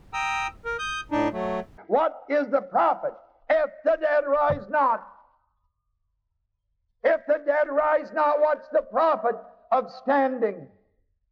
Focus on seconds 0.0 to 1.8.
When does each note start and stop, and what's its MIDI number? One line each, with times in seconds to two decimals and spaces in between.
0.14 0.47 79
0.14 0.47 82
0.14 0.47 87
0.14 0.47 88
0.65 0.77 70
0.79 1.01 87
0.79 1.01 91
1.11 1.28 45
1.11 1.28 62
1.11 1.28 63
1.32 1.60 54
1.32 1.60 57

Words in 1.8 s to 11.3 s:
What is the profit? If the dead rise not. If the dead rise not, what's the profit of standing?